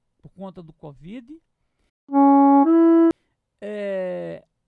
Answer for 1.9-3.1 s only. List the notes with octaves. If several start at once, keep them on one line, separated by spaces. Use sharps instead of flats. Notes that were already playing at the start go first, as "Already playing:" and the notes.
C#4
E4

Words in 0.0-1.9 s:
por conta do Covid.